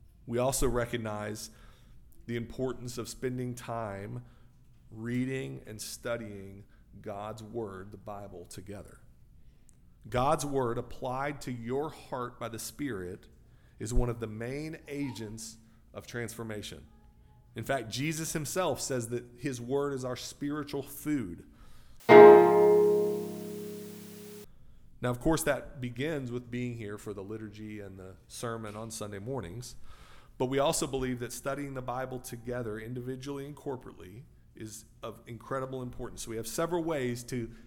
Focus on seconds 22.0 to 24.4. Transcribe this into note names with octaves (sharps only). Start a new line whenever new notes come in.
G#2 F3 G#3 A#3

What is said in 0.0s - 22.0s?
We also recognize the importance of spending time reading and studying God's Word, the Bible, together. God's Word applied to your heart by the Spirit is one of the main agents of transformation. In fact, Jesus himself says that his word is our spiritual food.